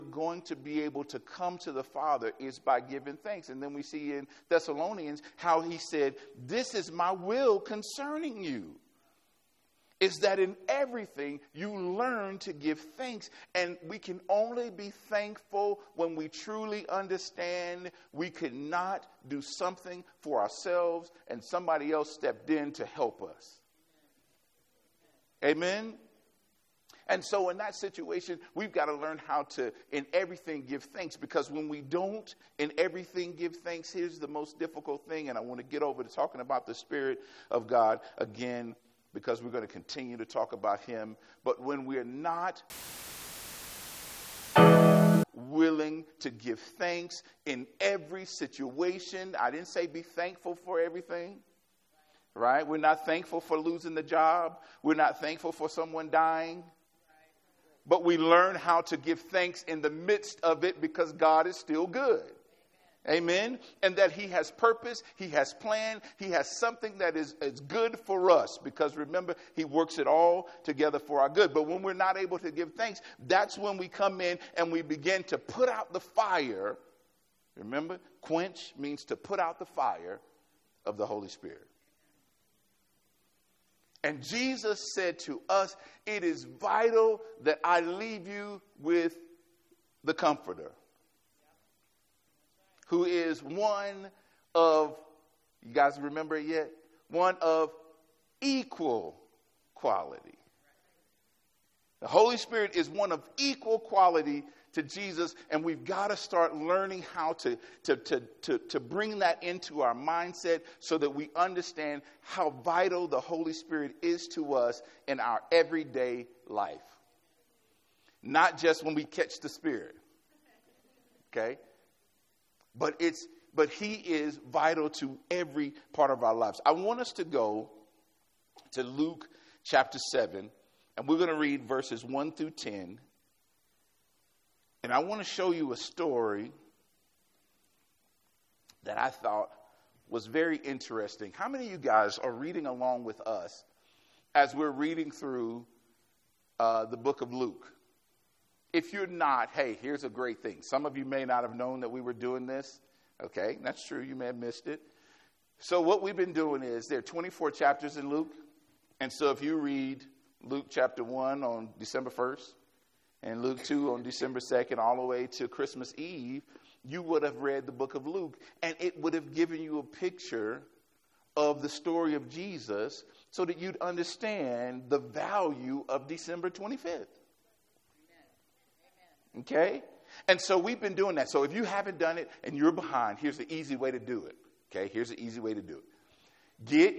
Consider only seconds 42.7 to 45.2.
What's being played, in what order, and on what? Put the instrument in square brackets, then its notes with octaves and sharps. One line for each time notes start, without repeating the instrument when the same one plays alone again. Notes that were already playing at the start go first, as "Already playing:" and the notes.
[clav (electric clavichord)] E3 G#3 D5 D#5 F#5 A5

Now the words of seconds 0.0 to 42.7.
going to be able to come to the Father is by giving thanks. And then we see in Thessalonians how he said, This is my will concerning you. Is that in everything you learn to give thanks. And we can only be thankful when we truly understand we could not do something for ourselves and somebody else stepped in to help us. Amen? And so, in that situation, we've got to learn how to, in everything, give thanks. Because when we don't, in everything, give thanks, here's the most difficult thing. And I want to get over to talking about the Spirit of God again, because we're going to continue to talk about Him. But when we're not